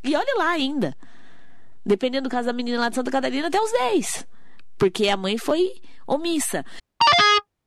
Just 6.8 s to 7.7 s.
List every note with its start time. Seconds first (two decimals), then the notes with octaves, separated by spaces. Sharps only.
7.01 A#5
7.07 D5
7.13 F5
7.19 G#4